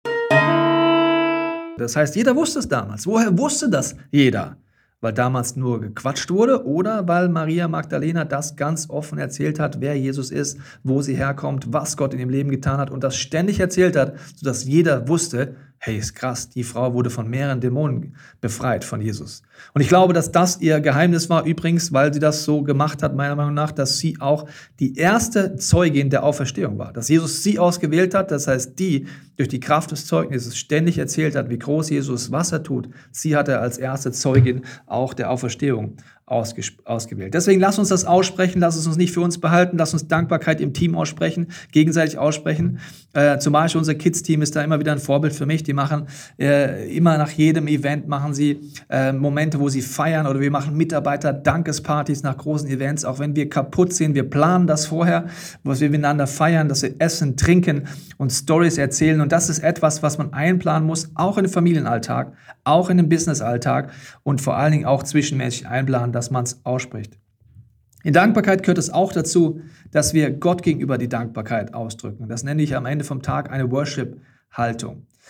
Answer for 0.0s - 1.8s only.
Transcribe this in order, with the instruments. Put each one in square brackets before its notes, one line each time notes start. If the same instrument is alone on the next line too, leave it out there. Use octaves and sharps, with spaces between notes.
[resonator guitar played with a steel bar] A#4
D3 A#3 D#5
[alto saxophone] E4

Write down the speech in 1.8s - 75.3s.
Das heißt, jeder wusste es damals. Woher wusste das jeder? Weil damals nur gequatscht wurde oder weil Maria Magdalena das ganz offen erzählt hat, wer Jesus ist, wo sie herkommt, was Gott in ihrem Leben getan hat und das ständig erzählt hat, sodass jeder wusste, hey, ist krass, die Frau wurde von mehreren Dämonen befreit von Jesus. Und ich glaube, dass das ihr Geheimnis war, übrigens, weil sie das so gemacht hat, meiner Meinung nach, dass sie auch die erste Zeugin der Auferstehung war. Dass Jesus sie ausgewählt hat, das heißt, die durch die Kraft des Zeugnisses ständig erzählt hat, wie groß Jesus, was er tut. Sie hatte als erste Zeugin auch der Auferstehung ausgewählt. Deswegen lass uns das aussprechen, lass es uns nicht für uns behalten, lass uns Dankbarkeit im Team aussprechen, gegenseitig aussprechen. Äh, zum Beispiel unser Kids-Team ist da immer wieder ein Vorbild für mich. Die machen äh, immer nach jedem Event machen sie äh, Momente, wo sie feiern oder wir machen Mitarbeiter-Dankespartys nach großen Events, auch wenn wir kaputt sind. Wir planen das vorher, was wir miteinander feiern, dass wir essen, trinken und Stories erzählen. Und das ist etwas, was man einplanen muss, auch in den Familienalltag, auch in den Businessalltag und vor allen Dingen auch zwischenmenschlich einplanen dass man es ausspricht. In Dankbarkeit gehört es auch dazu, dass wir Gott gegenüber die Dankbarkeit ausdrücken. Das nenne ich am Ende vom Tag eine Worship-Haltung.